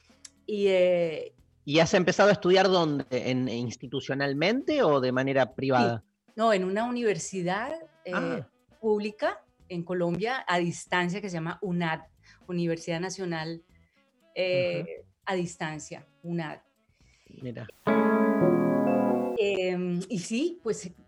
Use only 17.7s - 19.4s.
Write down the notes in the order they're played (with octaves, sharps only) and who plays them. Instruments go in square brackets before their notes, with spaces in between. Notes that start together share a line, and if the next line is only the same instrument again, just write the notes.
[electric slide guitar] G#3 C#4 E4 [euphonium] A3
[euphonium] B2 [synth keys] E3 F4 C#5
[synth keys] C5 F5 E7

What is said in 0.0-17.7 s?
Y, eh, ¿Y has empezado a estudiar dónde? ¿En, institucionalmente o de manera privada? No, en una universidad eh, Ah. pública en Colombia a distancia que se llama UNAD, Universidad Nacional eh, a Distancia, UNAD. Mira.